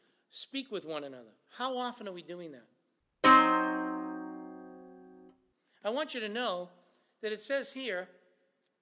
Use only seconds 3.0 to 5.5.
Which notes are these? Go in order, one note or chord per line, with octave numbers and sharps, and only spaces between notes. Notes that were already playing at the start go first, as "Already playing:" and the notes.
F#3 C4 D#4 C5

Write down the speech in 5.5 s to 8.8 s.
I want you to know that it says here,